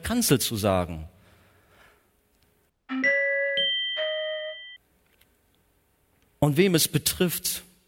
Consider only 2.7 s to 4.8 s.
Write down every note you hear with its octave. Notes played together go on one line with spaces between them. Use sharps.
C4
C#5 B6
G7
D#5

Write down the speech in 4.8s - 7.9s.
Und wem es betrifft,